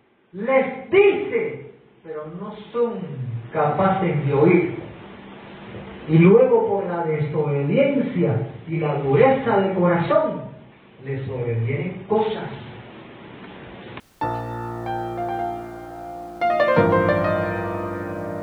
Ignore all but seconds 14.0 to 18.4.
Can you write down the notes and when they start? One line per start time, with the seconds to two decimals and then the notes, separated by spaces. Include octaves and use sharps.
14.21 A#1 A#2 F3 A5
14.86 G5
15.17 F5
15.29 G5
15.39 F5
16.41 F5
16.50 D#5
16.60 D5
16.68 C5
16.76 A1 G2 F3 A#4
16.92 C5
17.09 D5
17.24 D#5